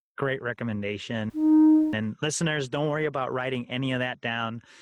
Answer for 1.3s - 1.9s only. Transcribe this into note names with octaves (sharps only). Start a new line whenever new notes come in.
D#4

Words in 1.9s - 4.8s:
And listeners, don't worry about writing any of that down.